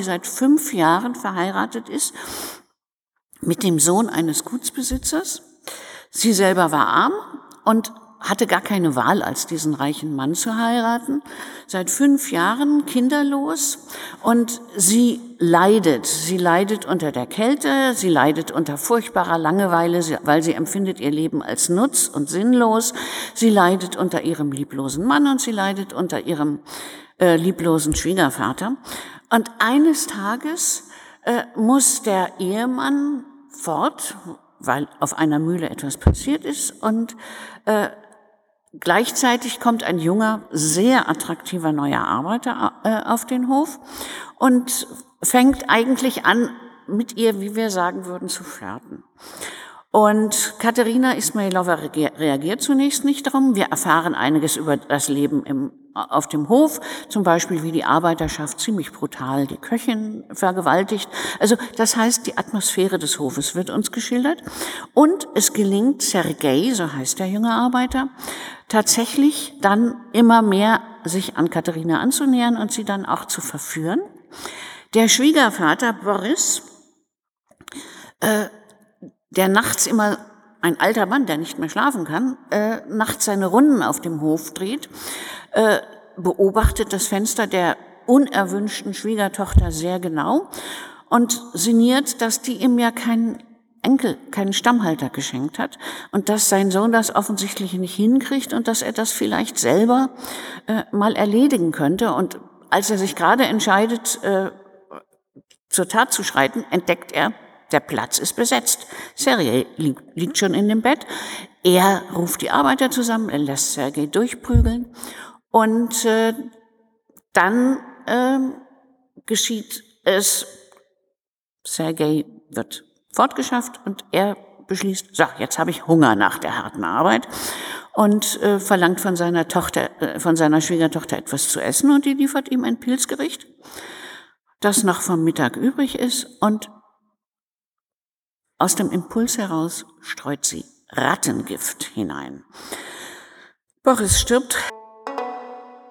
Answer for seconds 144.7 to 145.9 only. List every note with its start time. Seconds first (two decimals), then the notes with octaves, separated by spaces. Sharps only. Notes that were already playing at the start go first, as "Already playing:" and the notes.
Already playing: A3
145.07 C#4
145.18 B3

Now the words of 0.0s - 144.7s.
seit fünf Jahren verheiratet ist mit dem Sohn eines Gutsbesitzers. Sie selber war arm und hatte gar keine Wahl, als diesen reichen Mann zu heiraten. Seit fünf Jahren kinderlos und sie leidet. Sie leidet unter der Kälte, sie leidet unter furchtbarer Langeweile, weil sie empfindet ihr Leben als nutz und sinnlos. Sie leidet unter ihrem lieblosen Mann und sie leidet unter ihrem äh, lieblosen Schwiegervater. Und eines Tages äh, muss der Ehemann fort, weil auf einer Mühle etwas passiert ist und äh, Gleichzeitig kommt ein junger, sehr attraktiver neuer Arbeiter äh, auf den Hof und fängt eigentlich an, mit ihr, wie wir sagen würden, zu flirten. Und Katharina Ismailova reagiert zunächst nicht darum. Wir erfahren einiges über das Leben im, auf dem Hof, zum Beispiel wie die Arbeiterschaft ziemlich brutal die Köchin vergewaltigt. Also das heißt, die Atmosphäre des Hofes wird uns geschildert. Und es gelingt Sergei, so heißt der junge Arbeiter, tatsächlich dann immer mehr sich an Katharina anzunähern und sie dann auch zu verführen. Der Schwiegervater Boris äh, der nachts immer, ein alter Mann, der nicht mehr schlafen kann, äh, nachts seine Runden auf dem Hof dreht, äh, beobachtet das Fenster der unerwünschten Schwiegertochter sehr genau und sinniert, dass die ihm ja keinen Enkel, keinen Stammhalter geschenkt hat und dass sein Sohn das offensichtlich nicht hinkriegt und dass er das vielleicht selber äh, mal erledigen könnte. Und als er sich gerade entscheidet, äh, zur Tat zu schreiten, entdeckt er, der Platz ist besetzt. Sergei liegt schon in dem Bett. Er ruft die Arbeiter zusammen, er lässt Sergei durchprügeln und äh, dann äh, geschieht es. Sergei wird fortgeschafft und er beschließt, so, jetzt habe ich Hunger nach der harten Arbeit und äh, verlangt von seiner Tochter, äh, von seiner Schwiegertochter etwas zu essen und die liefert ihm ein Pilzgericht, das noch vom Mittag übrig ist und aus dem Impuls heraus streut sie Rattengift hinein. Boris stirbt